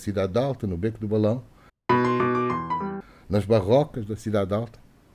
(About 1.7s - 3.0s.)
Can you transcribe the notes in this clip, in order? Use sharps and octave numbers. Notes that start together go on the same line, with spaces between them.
B2 B5
C6
B2 D6
D6
E2 C6
B5
G3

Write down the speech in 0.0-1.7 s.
Cidade Alta, no Beco do Balão,